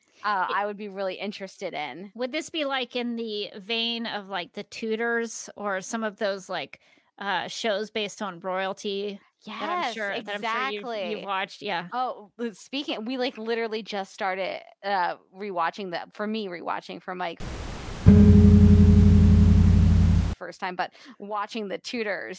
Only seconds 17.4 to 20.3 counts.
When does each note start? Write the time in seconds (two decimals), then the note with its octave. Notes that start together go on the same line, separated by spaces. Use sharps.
18.06 A1 F2 G3 G#3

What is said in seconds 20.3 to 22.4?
first time, but watching the Tudors.